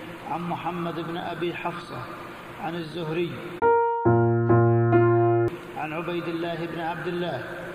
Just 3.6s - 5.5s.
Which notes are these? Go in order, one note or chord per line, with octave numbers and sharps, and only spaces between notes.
A#4
A#2
A#2
F4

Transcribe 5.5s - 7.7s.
عن عبيد الله بن عبد الله